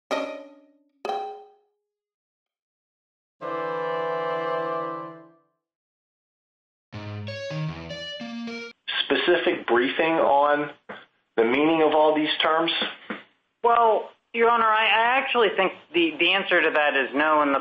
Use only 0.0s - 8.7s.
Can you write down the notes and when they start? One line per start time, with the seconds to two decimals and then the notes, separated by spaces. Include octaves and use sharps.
0.11 C#4 D4 D#5
1.05 G#4 G5
3.42 D3 E3 E4 B4 C5 D5
6.94 G#2
7.28 C#5
7.50 D#3
7.68 E2
7.90 D5
8.21 A#3
8.47 A#4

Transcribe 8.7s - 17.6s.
specific briefing on the meaning of all these terms? Well, Your Honor, I actually think the answer to that is no, and the